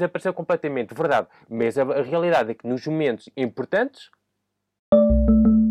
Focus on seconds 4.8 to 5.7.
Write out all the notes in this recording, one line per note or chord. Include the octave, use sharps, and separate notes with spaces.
A3 D5
B1
A3
A3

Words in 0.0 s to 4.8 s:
desapareceu completamente. Verdade. Mas a, a realidade é que nos momentos importantes